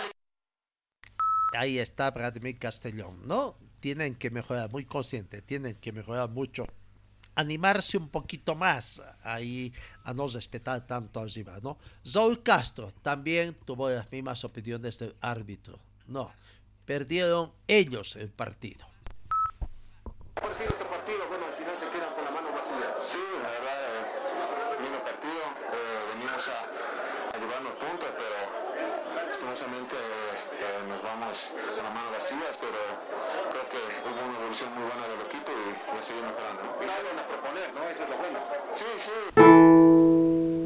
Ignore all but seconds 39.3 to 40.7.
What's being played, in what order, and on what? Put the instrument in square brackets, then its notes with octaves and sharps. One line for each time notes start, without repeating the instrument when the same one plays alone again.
[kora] E3 A4